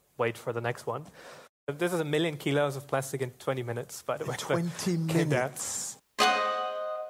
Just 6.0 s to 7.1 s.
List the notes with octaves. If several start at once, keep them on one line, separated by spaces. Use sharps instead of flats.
C5 D#5 F#5 D#6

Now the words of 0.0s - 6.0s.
wait for the next one. This is a million kilos of plastic in 20 minutes, by the way. 20 minutes.